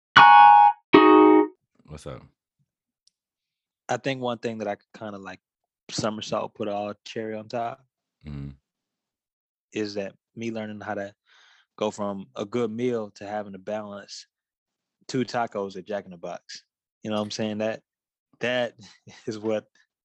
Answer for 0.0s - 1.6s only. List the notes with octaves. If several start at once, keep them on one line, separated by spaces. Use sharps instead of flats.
G#5 A#5 C#6 F#6
D#4 F#4 G#4